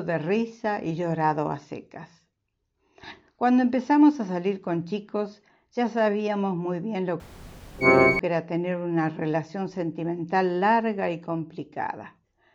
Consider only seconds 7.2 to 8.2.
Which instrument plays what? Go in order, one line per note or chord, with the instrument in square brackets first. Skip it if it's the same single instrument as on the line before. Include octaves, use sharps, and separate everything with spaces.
[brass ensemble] C#2 F#2 C3 [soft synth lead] C#7